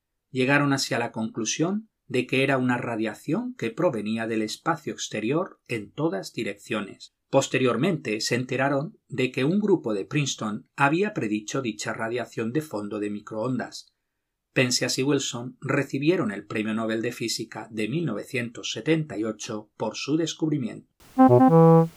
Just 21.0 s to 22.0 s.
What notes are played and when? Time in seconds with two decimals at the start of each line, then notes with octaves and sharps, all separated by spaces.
21.19 C4
21.29 B2
21.39 C4
21.50 E3